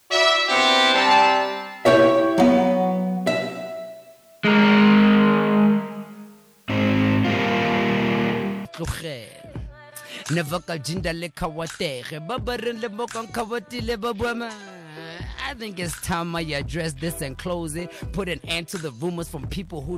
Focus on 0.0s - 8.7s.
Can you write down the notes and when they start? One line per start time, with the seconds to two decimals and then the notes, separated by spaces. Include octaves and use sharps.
0.10 E4 F#4 D5 E5
0.49 B3 C4 D4 E4 G4
0.94 C3 G3 C4 A5
1.85 E4 G4 C#5 E5
2.38 F#3 B3
3.27 E5
4.45 G#3 A#4
6.69 G#2 C4
7.25 G3 A#3 F4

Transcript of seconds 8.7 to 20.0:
tlogela never ka jinda le kawatege ba ba reng le mokang kawatile ba buama I think it's time I address this and close it. Put an end to the rumors from people who